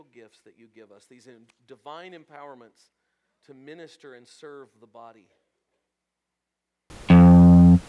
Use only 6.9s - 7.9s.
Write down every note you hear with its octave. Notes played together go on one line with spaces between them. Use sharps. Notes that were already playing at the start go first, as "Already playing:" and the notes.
F2